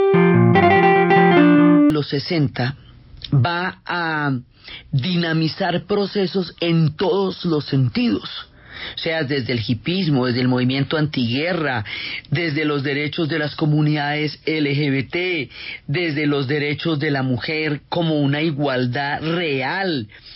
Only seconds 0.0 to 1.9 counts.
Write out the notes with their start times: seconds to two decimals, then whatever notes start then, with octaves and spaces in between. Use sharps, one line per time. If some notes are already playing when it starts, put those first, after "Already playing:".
Already playing: G4
0.14 F3
0.34 A#2
0.54 G2 G4
0.62 F4
0.70 G4
0.76 F3
0.83 G4
0.96 F3
1.10 G4
1.16 F3
1.31 F4
1.36 F3 D4
1.58 F3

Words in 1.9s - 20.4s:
los 60 va a dinamizar procesos en todos los sentidos sea desde el hipismo, desde el movimiento antiguerra, desde los derechos de las comunidades LGBT, desde los derechos de la mujer como una igualdad real.